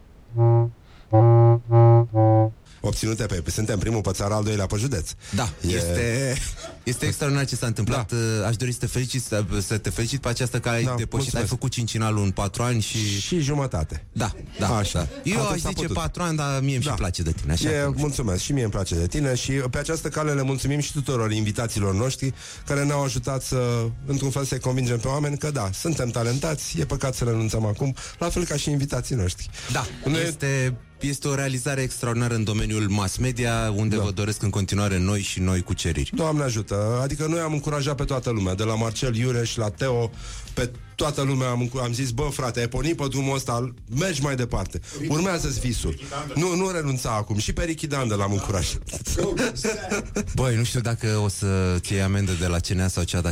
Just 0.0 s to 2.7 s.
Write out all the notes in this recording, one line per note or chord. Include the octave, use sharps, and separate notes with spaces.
A#2
A2
A#2
A#2
A2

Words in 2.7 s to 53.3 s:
obținute pe... Suntem primul pe țară, al doilea pe județ. Da, E- este, este extraordinar ce s-a întâmplat. Da. Aș dori să te felicit, să, să te felicit pe această care ai Da, depășit. mulțumesc. Ai făcut cincinalul în patru ani și... Și jumătate. Da, da, Așa. da. Eu Atât aș s-a zice putut. patru ani, dar mie îmi Da. și place de tine. Așa E, că... mulțumesc și mie îmi place de tine și pe această cale le mulțumim și tuturor invitațiilor noștri care ne-au ajutat să, într-un fel, să convingem pe oameni că da, suntem talentați, e păcat să renunțăm acum, la fel ca și invitații noștri. Da, Ne- este, este o realizare extraordinară în domeniul mass media, unde Da. vă doresc în continuare noi și noi cuceriri. Doamne ajută, adică noi am încurajat pe toată lumea, de la Marcel Iureș la Teo, pe toată lumea am, încur- am zis, bă frate, ai pornit pe drumul ăsta, mergi mai departe. Urmează-ți visul. Nu, nu renunța acum. Și pe Ricky Dandel l-am încurajat. Băi, nu știu dacă o să ți iei amendă de la CNA sau cea, dar